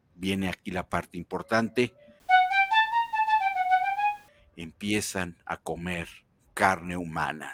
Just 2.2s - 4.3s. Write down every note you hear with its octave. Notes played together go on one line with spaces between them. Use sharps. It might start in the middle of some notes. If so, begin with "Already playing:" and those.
F#5
G5
A5
A#5
A5
A5
G5
F#5
F#5
G5
G#5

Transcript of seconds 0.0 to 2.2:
viene aquí la parte importante,